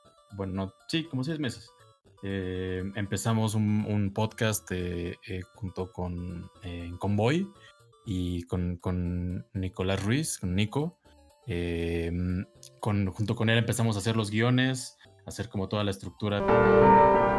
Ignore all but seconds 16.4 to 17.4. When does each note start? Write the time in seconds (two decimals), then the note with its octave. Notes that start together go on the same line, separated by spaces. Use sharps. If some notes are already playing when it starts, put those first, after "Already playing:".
Already playing: G3
16.48 A#2 A4
16.65 G3
16.81 C3
16.97 G3
17.14 A#2 G4